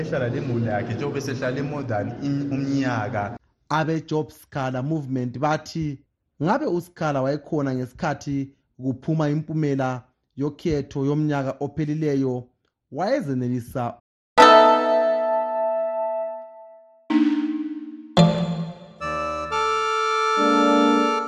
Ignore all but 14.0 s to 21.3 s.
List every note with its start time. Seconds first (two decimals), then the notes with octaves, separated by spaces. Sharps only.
14.38 B3 D#4 A4 E5 A5
17.10 A#3 D4 D#4
18.17 E3 F3 D5
19.01 D#2 D5 E6
19.51 A4 D6 F6
20.38 G#3 A#3 D4